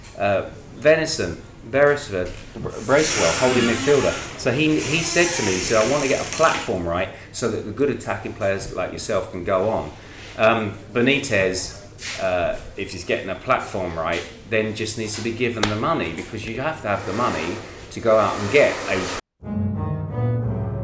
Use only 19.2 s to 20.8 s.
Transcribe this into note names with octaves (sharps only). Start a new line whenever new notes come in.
F#1 B1 G2 G#3
D2 D#3
D2 A#2 B3
C#2 F#2 A2 C3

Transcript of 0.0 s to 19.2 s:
Uh, Venison, Beresford, Bracewell, holding midfielder. So he, he said to me, he said, I want to get a platform right so that the good attacking players like yourself can go on. Um, Benitez, uh, if he's getting a platform right, then just needs to be given the money because you have to have the money to go out and get a